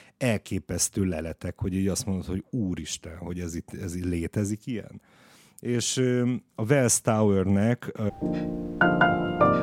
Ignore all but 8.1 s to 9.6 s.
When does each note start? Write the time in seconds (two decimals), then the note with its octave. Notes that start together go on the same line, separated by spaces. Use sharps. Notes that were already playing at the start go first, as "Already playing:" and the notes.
Already playing: G5
8.21 D3 F3 A#3 D#4
8.81 D3 F3 A#3 D#4 F5 F6
9.01 F5 F6
9.41 C3 F3 A#3 D#4 D5 D6